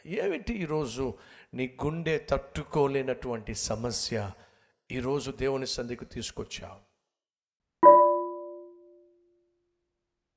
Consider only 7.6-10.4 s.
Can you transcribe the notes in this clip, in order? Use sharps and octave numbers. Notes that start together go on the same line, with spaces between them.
F4 D5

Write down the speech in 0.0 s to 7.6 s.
ఏమిటి ఈరోజు నీ గుండె తట్టుకోలేనటువంటి సమస్య? ఈరోజు దేవుని సంధికి తీసుకొచ్చావు.